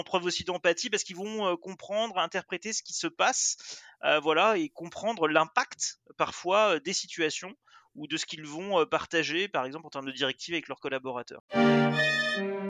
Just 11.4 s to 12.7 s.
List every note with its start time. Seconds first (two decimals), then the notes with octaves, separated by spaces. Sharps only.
11.54 D3 A#3 G4 D5
11.94 D#5 A6
12.37 G3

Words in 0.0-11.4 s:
preuve aussi d'empathie parce qu'ils vont euh, comprendre, interpréter ce qui se passe, euh, voilà, et comprendre l'impact parfois euh, des situations ou de ce qu'ils vont euh, partager, par exemple en termes de directives avec leurs collaborateurs.